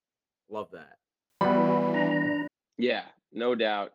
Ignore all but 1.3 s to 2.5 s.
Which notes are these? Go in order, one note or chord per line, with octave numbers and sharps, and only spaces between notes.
E3 G3 B3 F#4 B5
D4 A#5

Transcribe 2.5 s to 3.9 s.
Yeah, no doubt.